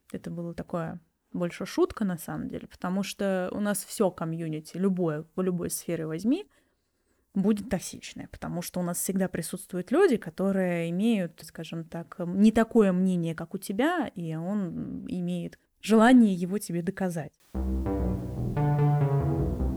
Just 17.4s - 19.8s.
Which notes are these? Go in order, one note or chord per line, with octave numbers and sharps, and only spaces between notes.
C2
G2
B1
E1
D3
D3
C#3
E2
B1
C2